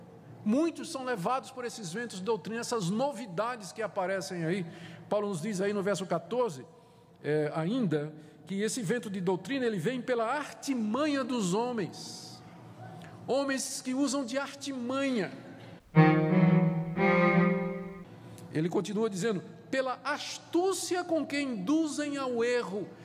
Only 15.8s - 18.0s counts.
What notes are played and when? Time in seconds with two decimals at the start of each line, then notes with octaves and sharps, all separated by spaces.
15.95 D#3 F3
16.29 E3 F#3
16.97 F3 G3